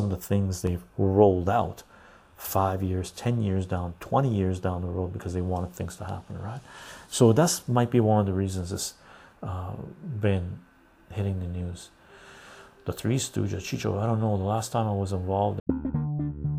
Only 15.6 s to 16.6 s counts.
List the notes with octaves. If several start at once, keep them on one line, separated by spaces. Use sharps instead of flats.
D2 C4
C4
D3 A#3
D2 D4
D3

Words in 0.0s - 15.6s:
of the things they've rolled out five years 10 years down 20 years down the road because they wanted things to happen right? So that's might be one of the reasons it's uh, been hitting the news. The three stooges chycho i don't know the last time i was involved